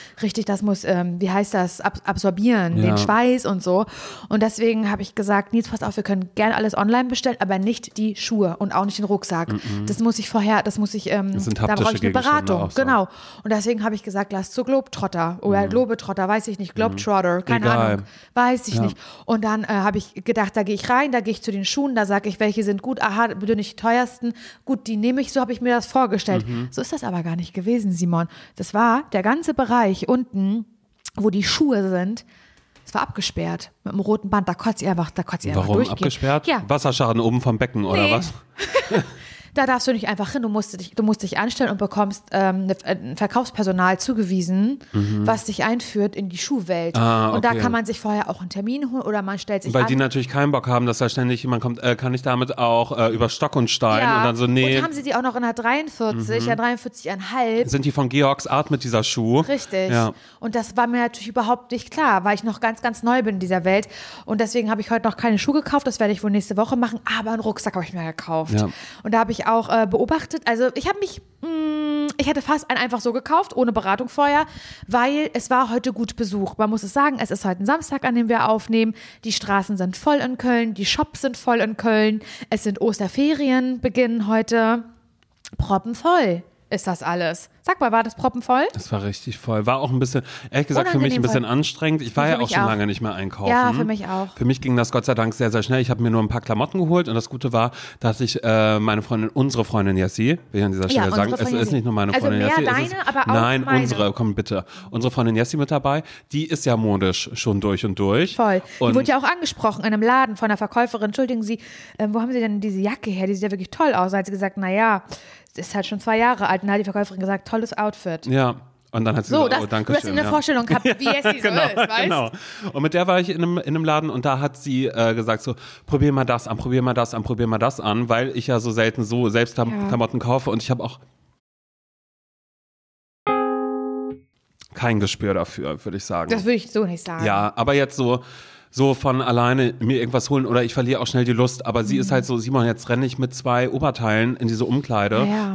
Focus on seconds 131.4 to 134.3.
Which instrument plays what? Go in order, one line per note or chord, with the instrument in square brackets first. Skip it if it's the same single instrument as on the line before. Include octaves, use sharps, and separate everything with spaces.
[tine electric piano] C4 G#4